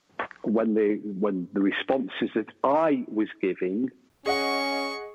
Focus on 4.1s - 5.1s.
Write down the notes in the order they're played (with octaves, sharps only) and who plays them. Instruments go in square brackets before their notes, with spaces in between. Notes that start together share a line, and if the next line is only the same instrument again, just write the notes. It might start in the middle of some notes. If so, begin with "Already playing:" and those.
[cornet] C#4 [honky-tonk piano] G#4 D#5 F#5 [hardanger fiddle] C#6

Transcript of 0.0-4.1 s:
when the when the responses that I was giving